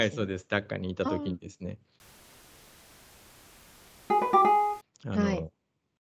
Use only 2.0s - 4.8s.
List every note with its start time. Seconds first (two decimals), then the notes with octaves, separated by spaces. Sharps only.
4.10 G#4
4.22 B4
4.33 G4
4.45 G#4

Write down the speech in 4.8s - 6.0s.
あの、はい、